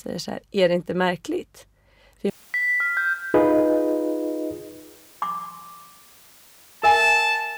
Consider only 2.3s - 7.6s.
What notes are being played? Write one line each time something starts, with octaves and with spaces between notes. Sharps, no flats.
B6
F6
G6
D#4 F4 G#4 B4 D#5
C6 D6
A#4 E5 G#5 A5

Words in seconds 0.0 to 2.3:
säger så här, är det inte märkligt? Vi